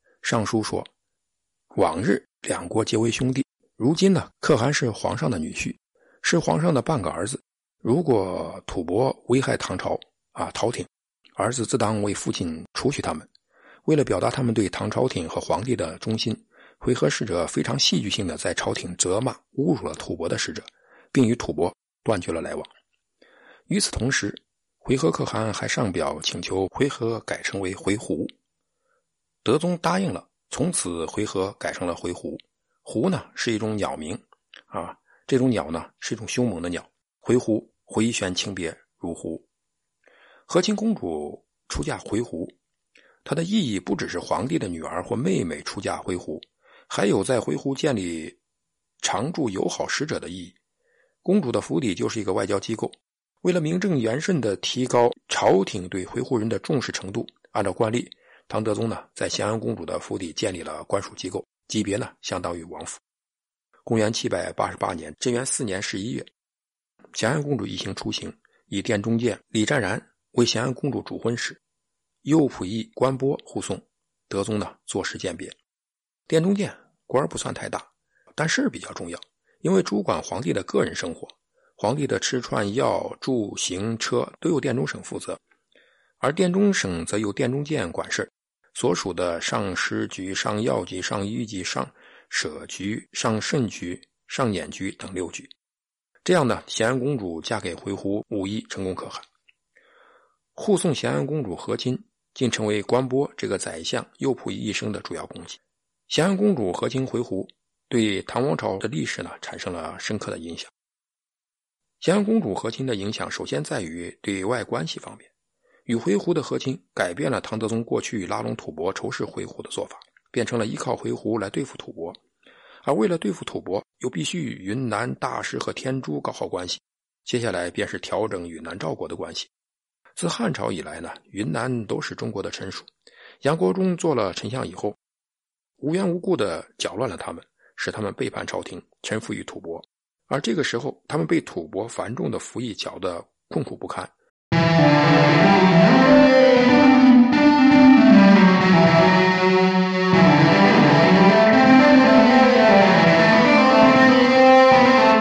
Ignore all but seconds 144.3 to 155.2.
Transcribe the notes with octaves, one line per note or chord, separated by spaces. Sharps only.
E3
D3
E3
D3
E3
G3
F#3
E3
C4
D4
C4
B3
B3
D4
C4
B3
D4
C4
D4
C4
A3
G3
F#3
F#3
E3
E3
F#3
E3
D3
E3
G3
B3
D3
E3
F#3
G3
A3
C4
C4
D4
C4
A3
B3
C4
B3
A3
G3
F#3
E3
E3
A3
B3
D4
C4
A3
C4
C4
B3
C4
B3
C4
A3